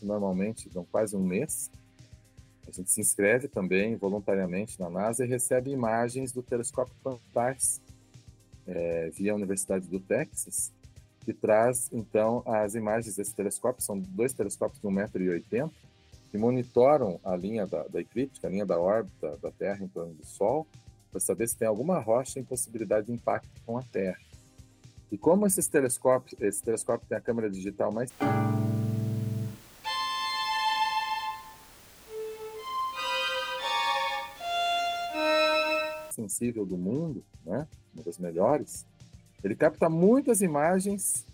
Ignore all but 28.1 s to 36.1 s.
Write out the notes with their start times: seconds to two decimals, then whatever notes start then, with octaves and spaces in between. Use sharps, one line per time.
28.21 C2 A2 D4 G#4 G5
29.84 A5 C6
32.07 A4
32.58 C6
32.94 C5 B5 D#6 F6 G6
33.60 C#5 G#5 A#5 C#6 D6 A6
34.41 F5
35.13 D#4 E6